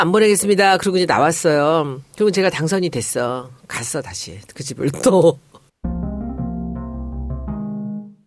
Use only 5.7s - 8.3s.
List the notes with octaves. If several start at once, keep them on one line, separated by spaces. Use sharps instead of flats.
C2 F3 A#3
C3 G#3 C4
C2 A#3
C4
C3 F3 A#3
C2
C3
C2
C2
C3
C3 D#3 G#3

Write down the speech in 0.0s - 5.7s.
안 보내겠습니다. 그리고 이제 나왔어요. 그리고 제가 당선이 됐어. 갔어 다시 그 집을 또